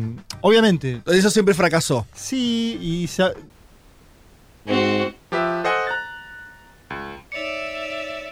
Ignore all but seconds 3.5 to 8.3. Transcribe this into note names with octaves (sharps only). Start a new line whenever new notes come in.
G#2 C4 F#4
F3 G4 B4 E5
A4 C5 D#5 F#5 G#5
A#5 F#6 A6
C#2
D#4 C#5 D5 E5 D6 C#7 F7